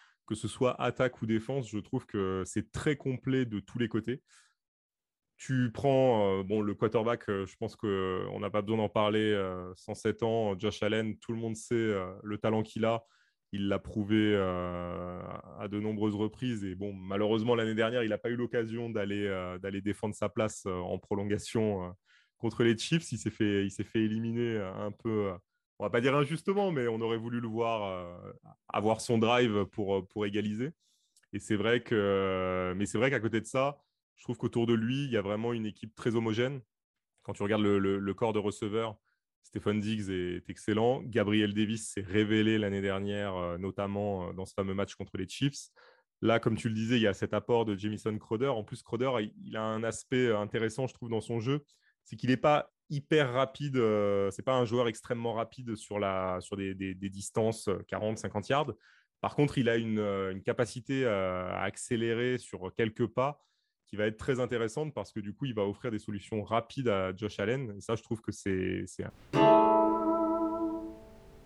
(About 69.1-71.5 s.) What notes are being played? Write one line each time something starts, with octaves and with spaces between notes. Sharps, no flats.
G3 A3 E4 G#4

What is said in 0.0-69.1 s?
que ce soit attaque ou défense. Je trouve que c'est très complet de tous les côtés. Tu prends euh, bon, le quarterback, euh, je pense qu'on n'a pas besoin d'en parler. 107 euh, ans, Josh Allen, tout le monde sait le talent qu'il a. Il l'a prouvé à de nombreuses reprises. Et bon, malheureusement, l'année dernière, il n'a pas eu l'occasion d'aller d'aller défendre sa place en prolongation contre les Chiefs. Il s'est fait, il s'est fait éliminer un peu, on va pas dire injustement, mais on aurait voulu le voir avoir son drive pour, pour égaliser. Et c'est vrai que, mais c'est vrai qu'à côté de ça, je trouve qu'autour de lui, il y a vraiment une équipe très homogène. Quand tu regardes le, corps de receveurs, Stéphane Diggs est excellent. Gabriel Davis s'est révélé l'année dernière, euh, notamment euh, dans ce fameux match contre les Chiefs. Là, comme tu le disais, il y a cet apport de Jamison Crowder. En plus, Crowder, il a un aspect euh, intéressant, je trouve, dans son jeu. C'est qu'il n'est pas hyper rapide. Ce c'est pas un joueur extrêmement rapide sur, la, sur des, distances 40-50 yards. Par contre, il a une capacité à accélérer sur quelques pas qui va être très intéressante parce que du coup, il va offrir des solutions rapides à Josh Allen. Et ça, je trouve que c'est